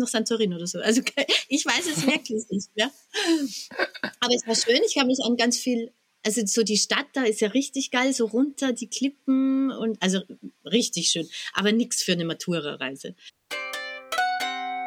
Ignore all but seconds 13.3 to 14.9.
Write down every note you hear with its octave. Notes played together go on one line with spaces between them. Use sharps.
C4 G4 D5
D5
E5
F#5
C4 G4 F#5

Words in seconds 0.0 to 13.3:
nach Santorin oder so. Also ich weiß es wirklich nicht mehr. Aber es war schön. Ich habe mich an ganz viel also so die Stadt da ist ja richtig geil, so runter die Klippen und also richtig schön, aber nichts für eine Matura-Reise.